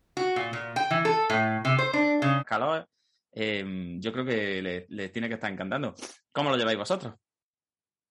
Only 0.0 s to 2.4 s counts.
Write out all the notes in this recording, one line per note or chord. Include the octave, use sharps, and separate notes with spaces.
F#4
A#2
A#2
G5
E3
A4
A2
C3
C5
D4
C#3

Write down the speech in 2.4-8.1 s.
calor, em, yo creo que les tiene que estar encantando. ¿Cómo lo lleváis vosotros?